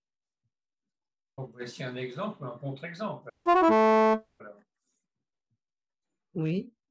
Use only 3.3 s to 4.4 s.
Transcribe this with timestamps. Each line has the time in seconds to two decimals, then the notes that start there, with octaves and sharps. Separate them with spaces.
3.47 F4
3.55 F#4
3.62 E4
3.69 A3